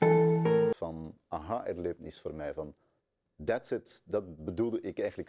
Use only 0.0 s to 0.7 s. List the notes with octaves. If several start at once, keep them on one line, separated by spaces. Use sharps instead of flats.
E3 A4
A2 A#4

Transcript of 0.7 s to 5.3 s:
van aha-erlevenis voor mij. Van, that's it, dat bedoelde ik eigenlijk